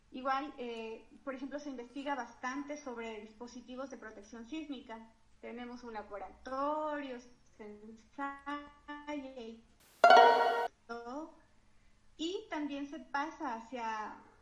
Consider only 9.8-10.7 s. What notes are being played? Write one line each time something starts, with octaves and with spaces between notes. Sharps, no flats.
F5
F#5
A#4